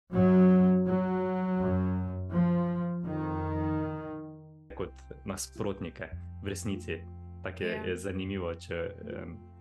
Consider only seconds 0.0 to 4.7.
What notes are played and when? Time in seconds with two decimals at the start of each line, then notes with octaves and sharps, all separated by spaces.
0.14 F#2 F#3
0.86 F#3
1.60 F#2
2.31 F3
3.04 F2 D#3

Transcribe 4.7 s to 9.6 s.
kot nasprotnike, v resnici. Tako je, Ja. je zanimivo, če, um,